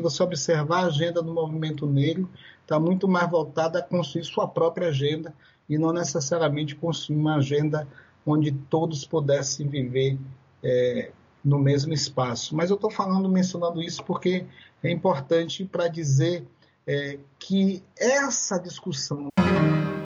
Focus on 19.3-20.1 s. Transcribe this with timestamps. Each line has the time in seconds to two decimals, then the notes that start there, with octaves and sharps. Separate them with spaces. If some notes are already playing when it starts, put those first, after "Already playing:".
19.37 F2
19.47 G3
19.56 D#3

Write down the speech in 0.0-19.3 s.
você observar a agenda do movimento negro, está muito mais voltada a construir sua própria agenda e não necessariamente construir uma agenda onde todos pudessem viver é, no mesmo espaço. Mas eu estou falando, mencionando isso porque é importante para dizer é, que essa discussão